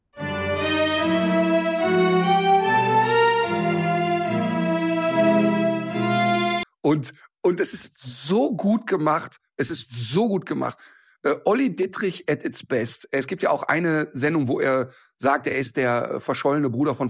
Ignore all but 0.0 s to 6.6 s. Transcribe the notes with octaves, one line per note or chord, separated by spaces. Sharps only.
F#2 D3 G3 D4 D5
D#4 D#5
A#2 F#3 A3 E4 E5
G#2 F3 A3 F#4 F#5
G4 G5
B2 G3 A4 A5
A#4 A#5
G#2 E3 G3 F4 F5
A#2 F3 G#3 E4 E5
C3 F3 G#3
B2 G#3 F4 F5